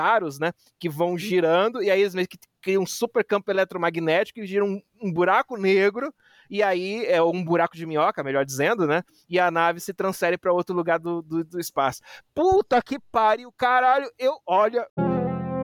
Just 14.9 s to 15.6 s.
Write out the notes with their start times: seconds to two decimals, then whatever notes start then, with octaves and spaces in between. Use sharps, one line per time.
14.97 F2 C3 F3 G#3 C#4
15.07 C4
15.17 B3
15.27 C4